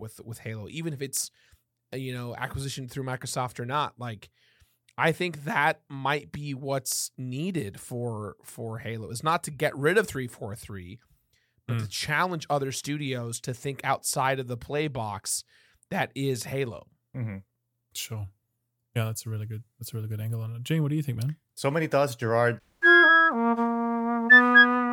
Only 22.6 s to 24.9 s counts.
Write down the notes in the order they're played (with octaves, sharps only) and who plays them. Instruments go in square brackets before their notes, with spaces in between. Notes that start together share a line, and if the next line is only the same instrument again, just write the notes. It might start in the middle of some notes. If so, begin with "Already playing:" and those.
[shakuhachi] F4 [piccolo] G#6
[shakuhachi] D#4
E4
A#3
A#3
[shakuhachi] B3 [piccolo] A6
[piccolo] G#6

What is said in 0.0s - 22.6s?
with with Halo, even if it's you know acquisition through Microsoft or not. Like I think that might be what's needed for for Halo is not to get rid of 343 but to challenge other studios to think outside of the play box that is Halo. hmm Sure. Yeah, that's a really good. That's a really good angle on it. Gene, what do you think, man? So many thoughts, Gerard.